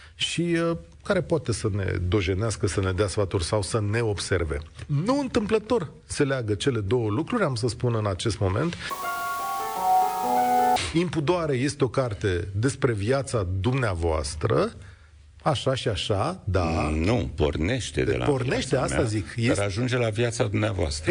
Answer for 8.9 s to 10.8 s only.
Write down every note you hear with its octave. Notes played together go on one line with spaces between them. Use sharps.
C#6
F5
G5
A4
F#3
G#4
B2
F#5
A4